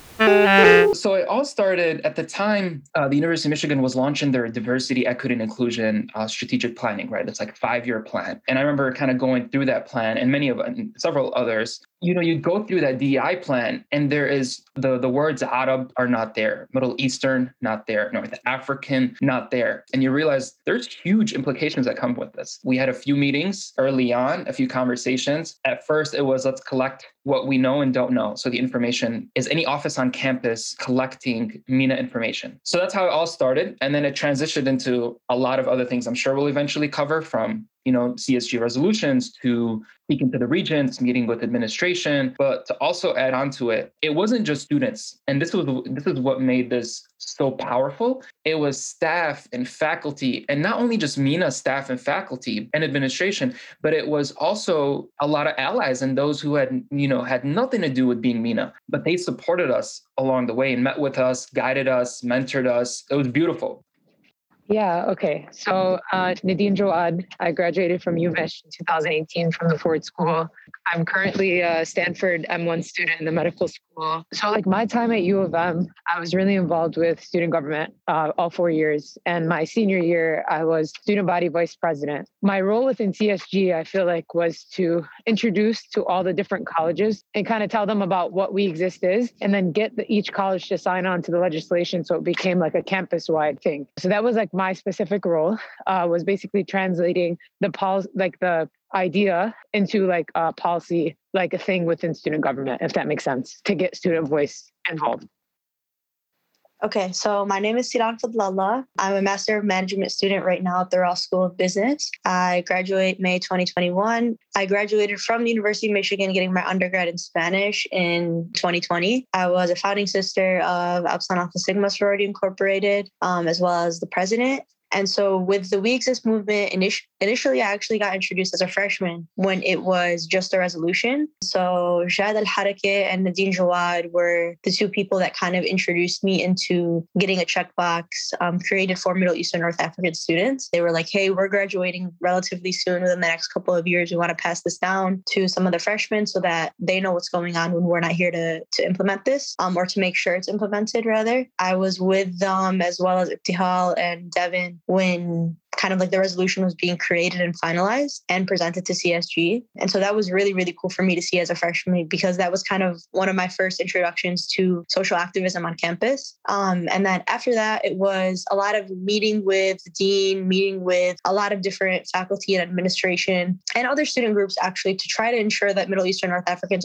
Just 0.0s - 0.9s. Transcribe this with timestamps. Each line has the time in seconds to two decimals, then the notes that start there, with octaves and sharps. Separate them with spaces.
0.20 A3
0.27 G#3 G4
0.46 G3
0.58 A4
0.64 F3 G#4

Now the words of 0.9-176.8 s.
so it all started at the time uh, the University of Michigan was launching their diversity, equity, and inclusion uh, strategic planning. Right, it's like five year plan, and I remember kind of going through that plan and many of and several others you know, you go through that DEI plan and there is the, the words Arab are not there, Middle Eastern, not there, North African, not there. And you realize there's huge implications that come with this. We had a few meetings early on, a few conversations. At first, it was let's collect what we know and don't know. So the information is any office on campus collecting MENA information. So that's how it all started. And then it transitioned into a lot of other things I'm sure we'll eventually cover from you know, CSG resolutions to speaking to the regents, meeting with administration, but to also add on to it, it wasn't just students. And this was this is what made this so powerful. It was staff and faculty, and not only just MENA staff and faculty and administration, but it was also a lot of allies and those who had, you know, had nothing to do with being MENA, but they supported us along the way and met with us, guided us, mentored us. It was beautiful. Yeah, okay. So uh, Nadine Jawad, I graduated from UMich in 2018 from the Ford School. I'm currently a Stanford M1 student in the medical school. So, like my time at U of M, I was really involved with student government uh, all four years. And my senior year, I was student body vice president. My role within CSG, I feel like, was to introduce to all the different colleges and kind of tell them about what We Exist is, and then get the, each college to sign on to the legislation. So it became like a campus wide thing. So that was like my specific role uh, was basically translating the policy, like the idea into like a policy, like a thing within student government, if that makes sense, to get student voice involved. Okay, so my name is Siran Fadlallah. I'm a Master of Management student right now at the Ross School of Business. I graduate May 2021. I graduated from the University of Michigan getting my undergrad in Spanish in 2020. I was a founding sister of Epsilon Alpha Sigma Sorority Incorporated, um, as well as the president. And so with the We Exist movement, initially I actually got introduced as a freshman when it was just a resolution. So Jad Al Harake and Nadine Jawad were the two people that kind of introduced me into getting a checkbox um, created for Middle Eastern North African students. They were like, hey, we're graduating relatively soon within the next couple of years. We want to pass this down to some of the freshmen so that they know what's going on when we're not here to, to implement this um, or to make sure it's implemented rather. I was with them as well as Ibtihal and Devin when kind of like the resolution was being created and finalized and presented to CSG. And so that was really, really cool for me to see as a freshman because that was kind of one of my first introductions to social activism on campus. Um, and then after that, it was a lot of meeting with the dean, meeting with a lot of different faculty and administration and other student groups actually to try to ensure that Middle Eastern North Africans